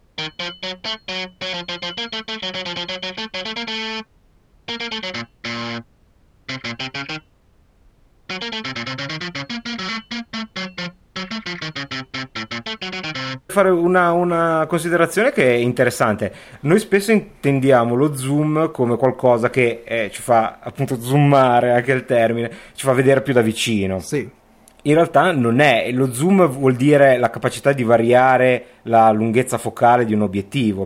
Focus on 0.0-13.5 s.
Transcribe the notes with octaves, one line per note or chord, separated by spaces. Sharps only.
D#3
F3
F#3
A3
F#3
F#3
F3
F3
F3
A#3
A3
A3
F#3
F#3
F3
F3
F#3
F#3
A3
F#3
A3
A#3
A3
A#3
A#3
A3
F#3
A#2
A#2
C3
A#2
C3
C#3
D#3
F#3
A#3
A3
C3
A#2
C3
C#3
D#3
F3
C#3
A#3
A#3
F#3
A3
A#3
A3
F#3
F3
F#3
A3
F3
D#3
C#3
C3
C3
A2
A#2
A3
F#3
F#3
D#3
C3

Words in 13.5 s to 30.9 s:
fare una, una considerazione che è interessante. Noi spesso intendiamo lo zoom come qualcosa che eh, ci fa appunto zoomare anche il termine, ci fa vedere più da vicino. Sì, In realtà non è, lo zoom vuol dire la capacità di variare la lunghezza focale di un obiettivo,